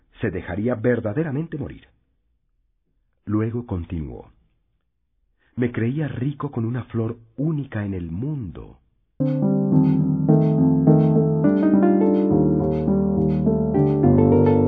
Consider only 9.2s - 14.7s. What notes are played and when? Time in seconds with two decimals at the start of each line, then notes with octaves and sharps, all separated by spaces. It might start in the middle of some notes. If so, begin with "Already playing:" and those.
Already playing: D3 C4 D4
9.42 G3
9.72 F2 D#3
10.01 F2
10.29 D#3 A3
10.58 F2
10.87 D#3 A3
11.16 A3
11.44 G3 D4
11.63 D#4
11.73 G3
11.83 F4
12.01 D4 A4
12.30 D#2
12.60 D#2
12.88 G3
13.16 D#2
13.46 A3
13.74 D3 G4
14.03 G1 F4
14.18 A4
14.32 D3 A#4
14.46 A4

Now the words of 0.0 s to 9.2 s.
se dejaría verdaderamente morir. Luego continuó. Me creía rico con una flor única en el mundo,